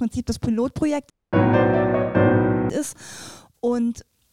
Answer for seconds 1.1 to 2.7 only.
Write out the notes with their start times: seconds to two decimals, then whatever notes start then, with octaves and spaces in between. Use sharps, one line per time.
1.33 B1 A2 F#3 B3 B4 C#5
1.53 C5 D5
1.73 D5 E5
1.94 C#5 D#5
2.15 B1 A2 F#3 B3 C5 D5